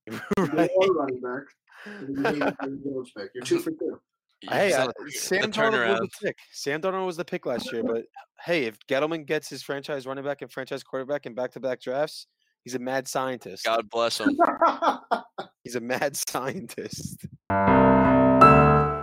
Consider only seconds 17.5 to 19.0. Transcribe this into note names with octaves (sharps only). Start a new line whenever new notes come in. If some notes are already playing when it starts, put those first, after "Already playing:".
Already playing: G2
C2
C2
D2 E6